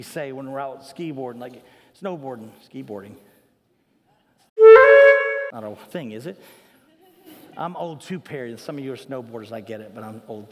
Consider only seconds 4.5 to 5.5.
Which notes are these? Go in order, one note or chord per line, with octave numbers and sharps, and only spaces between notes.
A4
C5
C#5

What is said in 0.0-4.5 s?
say, when we're out ski boarding. Like, Snowboarding, ski-boarding. It's